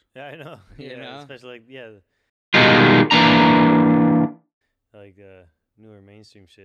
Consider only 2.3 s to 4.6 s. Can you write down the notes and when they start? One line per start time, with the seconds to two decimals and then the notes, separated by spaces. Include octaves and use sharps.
2.54 B2 D#3 G3 G#3 D#4 F4
3.11 E3 A#3 D4 A#5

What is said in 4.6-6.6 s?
like uh newer mainstream shit.